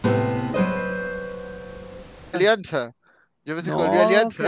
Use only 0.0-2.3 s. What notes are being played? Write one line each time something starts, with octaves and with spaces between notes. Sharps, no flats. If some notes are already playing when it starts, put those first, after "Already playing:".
A2 C3 B3 C4
F#3 B4 C5 D#5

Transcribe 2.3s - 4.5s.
Alianza. Yo pensé que No, volvía a Alianza.